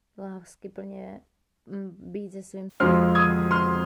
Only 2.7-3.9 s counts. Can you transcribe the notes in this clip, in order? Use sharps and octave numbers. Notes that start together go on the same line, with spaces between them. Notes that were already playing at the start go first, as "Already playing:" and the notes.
F2 F3 G#3 C4 C6 F6
D#6 G#6
C6 F6